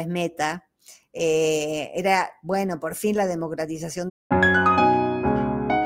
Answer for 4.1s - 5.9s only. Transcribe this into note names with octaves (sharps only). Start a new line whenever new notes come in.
F#2 F#3 C#4
G#6
F#6
D#6
B2 F#3 D#4 G#5
C#2 B2 G#3 C#4
D#4 F#5